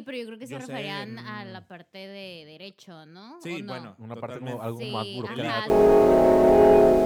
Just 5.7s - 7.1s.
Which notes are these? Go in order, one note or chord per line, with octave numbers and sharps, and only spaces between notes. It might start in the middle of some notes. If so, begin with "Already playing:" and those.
Already playing: D#3 F#3 A3 C4 G#4
G#4